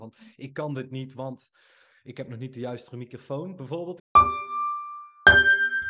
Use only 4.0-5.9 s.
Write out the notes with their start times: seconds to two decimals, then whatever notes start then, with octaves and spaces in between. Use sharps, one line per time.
4.15 D6
5.27 G6